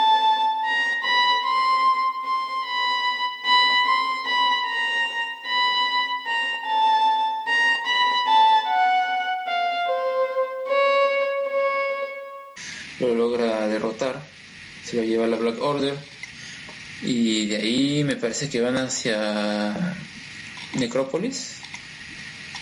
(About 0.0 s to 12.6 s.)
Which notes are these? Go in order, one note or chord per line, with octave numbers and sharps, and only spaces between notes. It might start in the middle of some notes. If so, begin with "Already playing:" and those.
Already playing: A5
A#5
B5
C6
C6
B5
B5
C6
B5
A#5
B5
A#5
A5
A#5
B5
A5
F#5
F5
C5
C#5
C#5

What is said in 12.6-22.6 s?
lo, logra derrotar, se lo lleva a la Black Order y de ahí me parece que van hacia Necrópolis,